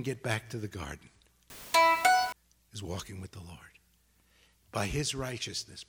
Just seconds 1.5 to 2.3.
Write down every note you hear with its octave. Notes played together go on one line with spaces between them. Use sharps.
E4
F#5